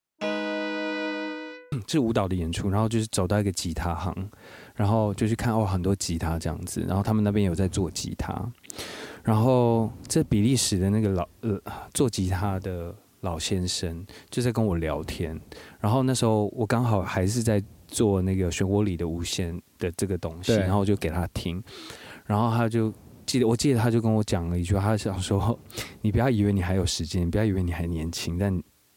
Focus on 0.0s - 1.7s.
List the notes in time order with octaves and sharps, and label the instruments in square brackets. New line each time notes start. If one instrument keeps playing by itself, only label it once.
[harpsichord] G#3 [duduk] D#4 [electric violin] B4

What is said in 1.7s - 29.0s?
是舞蹈的演出，然后就是走到一个吉他行，然后就去看哦很多吉他这样子，然后他们那边有在做吉他。然后，这比利时的那个老呃做吉他的老先生就在跟我聊天。然后那时候我刚好还是在做那个漩涡里的无限的这个东西，然后我就给他听。然后他就记得，我记得他就跟我讲了一句话，他想说：“你不要以为你还有时间，你不要以为你还年轻，但